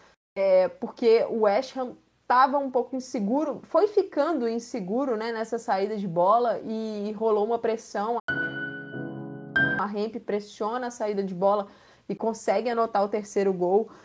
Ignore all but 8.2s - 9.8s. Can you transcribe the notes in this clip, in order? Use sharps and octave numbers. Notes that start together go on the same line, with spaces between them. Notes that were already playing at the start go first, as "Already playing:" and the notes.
C#3 E3 G#3 B3 F#6
C#3 E3 G#3 B3
C#3 E3 G#3 B3 G6